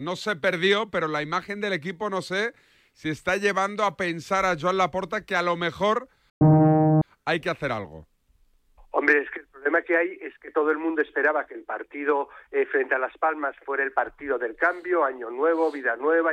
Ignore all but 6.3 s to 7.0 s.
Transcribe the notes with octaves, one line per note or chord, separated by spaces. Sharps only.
D#3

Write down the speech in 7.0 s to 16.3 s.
hay que hacer algo. Hombre, es que el problema que hay es que todo el mundo esperaba que el partido eh, frente a Las Palmas fuera el partido del cambio, año nuevo, vida nueva,